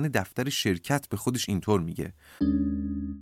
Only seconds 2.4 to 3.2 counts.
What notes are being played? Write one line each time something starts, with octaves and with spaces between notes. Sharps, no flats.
D#2 G#3 C#4 D4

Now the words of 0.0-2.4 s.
دفتر شرکت به خودش اینطور میگه.